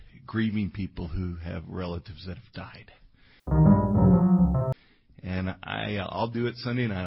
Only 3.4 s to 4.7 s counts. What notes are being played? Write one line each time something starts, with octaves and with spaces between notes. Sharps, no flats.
C2 D#3
A#1 G2 G3 G#3
A#1 G2 C#3 F#3
F3 F#3
C#2
C3